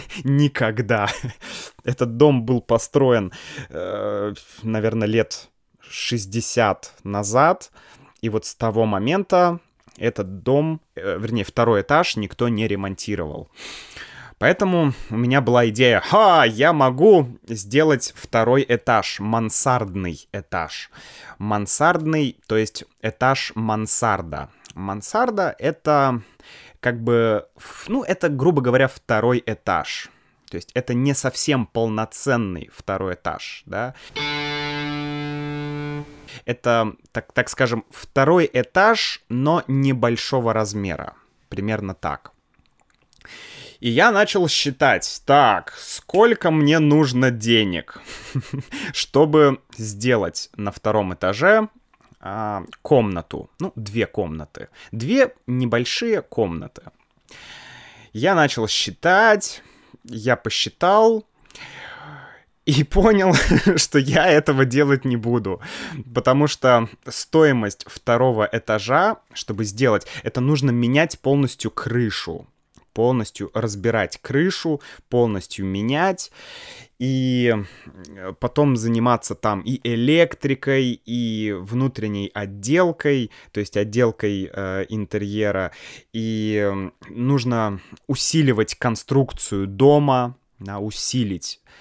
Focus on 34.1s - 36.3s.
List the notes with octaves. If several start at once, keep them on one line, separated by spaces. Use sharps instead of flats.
D3 A4